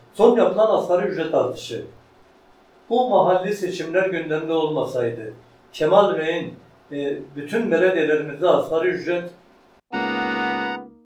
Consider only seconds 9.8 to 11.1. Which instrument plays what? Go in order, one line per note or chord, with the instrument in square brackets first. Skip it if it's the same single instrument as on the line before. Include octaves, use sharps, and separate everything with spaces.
[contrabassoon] C#2 [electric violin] A#3 D#4 [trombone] B3 [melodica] F#5 A#5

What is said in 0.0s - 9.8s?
Son yapılan asgari ücret artışı. Bu mahalli seçimler gündemde olmasaydı, Kemal Bey'in e, bütün belediyelerimizde asgari ücret